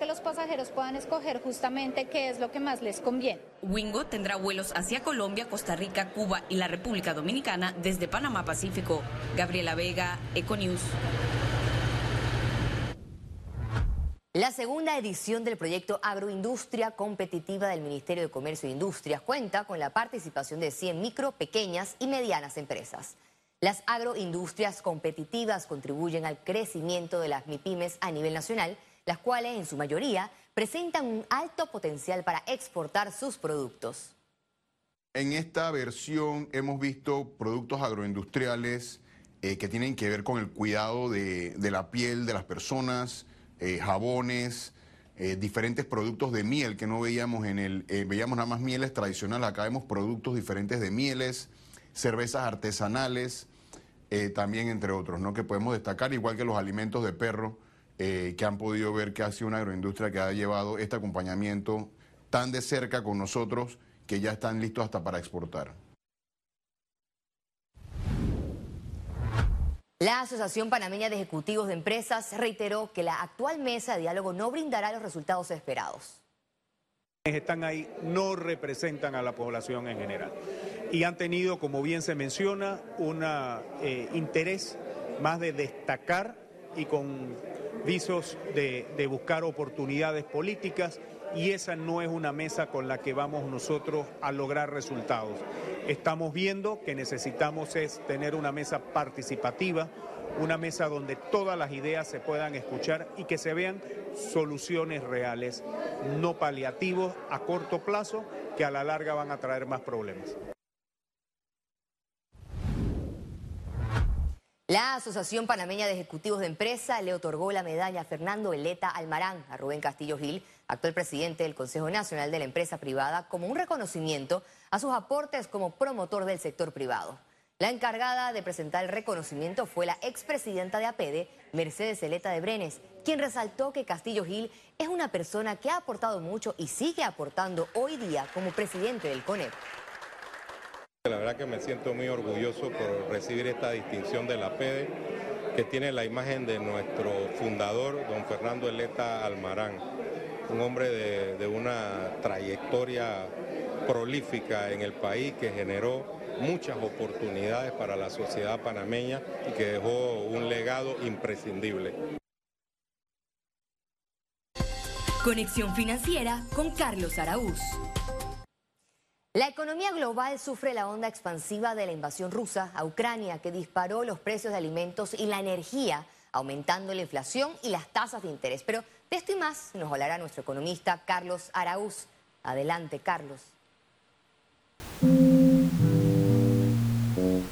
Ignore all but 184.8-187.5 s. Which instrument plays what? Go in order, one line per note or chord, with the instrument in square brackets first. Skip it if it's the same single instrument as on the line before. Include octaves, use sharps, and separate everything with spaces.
[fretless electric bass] E3 F3 B3 [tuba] C4
[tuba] G2 [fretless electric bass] A#2 D#3 E3
[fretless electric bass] A#2 A#3
[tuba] F#2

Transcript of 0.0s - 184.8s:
que los pasajeros puedan escoger justamente qué es lo que más les conviene. Wingo tendrá vuelos hacia Colombia, Costa Rica, Cuba y la República Dominicana desde Panamá Pacífico. Gabriela Vega, Econews. La segunda edición del proyecto Agroindustria Competitiva del Ministerio de Comercio e Industria cuenta con la participación de 100 micro, pequeñas y medianas empresas. Las agroindustrias competitivas contribuyen al crecimiento de las MIPIMES a nivel nacional, las cuales en su mayoría presentan un alto potencial para exportar sus productos. En esta versión hemos visto productos agroindustriales eh, que tienen que ver con el cuidado de, la piel de las personas, eh, jabones, eh, diferentes productos de miel que no veíamos en el, veíamos nada más mieles tradicionales, acá vemos productos diferentes de mieles cervezas artesanales, eh, también entre otros, ¿no? que podemos destacar, igual que los alimentos de perro, eh, que han podido ver que ha sido una agroindustria que ha llevado este acompañamiento tan de cerca con nosotros que ya están listos hasta para exportar. La Asociación Panameña de Ejecutivos de Empresas reiteró que la actual mesa de diálogo no brindará los resultados esperados. Están ahí, no representan a la población en general y han tenido, como bien se menciona, un eh, interés más de destacar y con visos de, buscar oportunidades políticas y esa no es una mesa con la que vamos nosotros a lograr resultados. Estamos viendo que necesitamos es tener una mesa participativa, una mesa donde todas las ideas se puedan escuchar y que se vean soluciones reales, no paliativos a corto plazo que a la larga van a traer más problemas. La Asociación Panameña de Ejecutivos de Empresa le otorgó la medalla a Fernando Eleta Almarán, a Rubén Castillo Gil, actual presidente del Consejo Nacional de la Empresa Privada, como un reconocimiento a sus aportes como promotor del sector privado. La encargada de presentar el reconocimiento fue la expresidenta de APEDE, Mercedes Eleta de Brenes, quien resaltó que Castillo Gil es una persona que ha aportado mucho y sigue aportando hoy día como presidente del CONEP. La verdad que me siento muy orgulloso por recibir esta distinción de la PEDE, que tiene la imagen de nuestro fundador, don Fernando Eleta Almarán, un hombre de, una trayectoria prolífica en el país que generó muchas oportunidades para la sociedad panameña y que dejó un legado imprescindible. Conexión financiera con Carlos Araúz. La economía global sufre la onda expansiva de la invasión rusa a Ucrania, que disparó los precios de alimentos y la energía, aumentando la inflación y las tasas de interés. Pero de esto y más nos hablará nuestro economista Carlos Araúz. Adelante, Carlos.